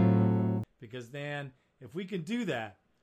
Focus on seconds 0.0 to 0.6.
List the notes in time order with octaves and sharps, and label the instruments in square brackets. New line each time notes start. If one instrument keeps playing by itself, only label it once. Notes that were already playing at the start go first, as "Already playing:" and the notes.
Already playing: [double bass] A2 [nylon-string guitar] F#3 A3 C4 F4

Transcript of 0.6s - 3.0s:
because then if we can do that,